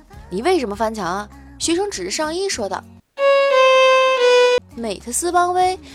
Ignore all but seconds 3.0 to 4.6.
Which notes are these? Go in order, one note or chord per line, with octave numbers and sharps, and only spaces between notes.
C#5
C5
B4